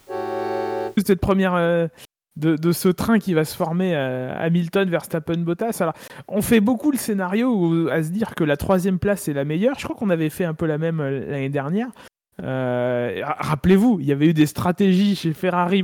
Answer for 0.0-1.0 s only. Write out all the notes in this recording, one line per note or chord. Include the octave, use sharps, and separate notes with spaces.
A2 F#4 G4 A4 C#5